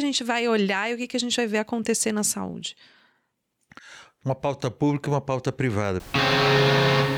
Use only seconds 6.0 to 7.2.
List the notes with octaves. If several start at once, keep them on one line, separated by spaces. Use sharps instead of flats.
C#3 C4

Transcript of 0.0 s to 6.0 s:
gente vai olhar e o que, que a gente vai ver acontecer na saúde? Uma pauta pública e uma pauta privada,